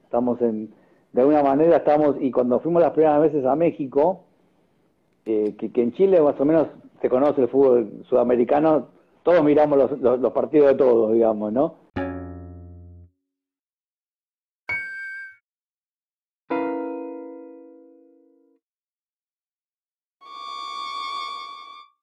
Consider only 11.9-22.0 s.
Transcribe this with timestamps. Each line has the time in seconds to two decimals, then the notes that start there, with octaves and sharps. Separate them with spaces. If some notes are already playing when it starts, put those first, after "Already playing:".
11.96 F2 C#4 F#4 G#5
14.69 G6 C#7
16.50 C#4 E4 A#4 B4 F5 A#5
20.27 C#6 D6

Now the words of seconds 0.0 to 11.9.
Estamos en, de alguna manera estamos, y cuando fuimos las primeras veces a México, eh, que, que en Chile más o menos se conoce el fútbol sudamericano, todos miramos los, los, partidos de todos, digamos, ¿no?